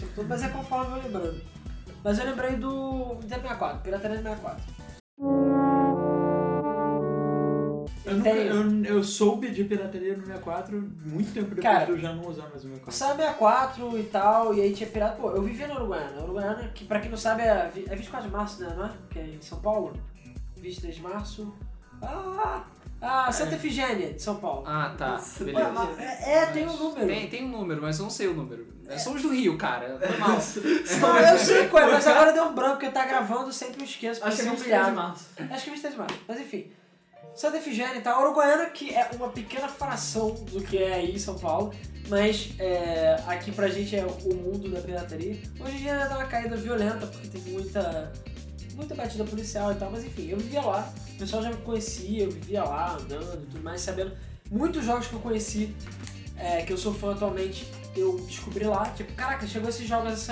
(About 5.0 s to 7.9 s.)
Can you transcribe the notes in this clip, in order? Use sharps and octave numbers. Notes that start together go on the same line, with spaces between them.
F2 D3 F3 C#4
D4
D2 D3 G#3 D4
F#4